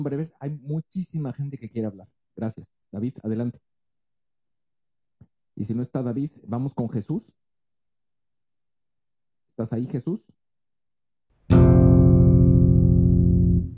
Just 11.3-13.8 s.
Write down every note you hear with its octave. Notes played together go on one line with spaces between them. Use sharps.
F1 A#1 C3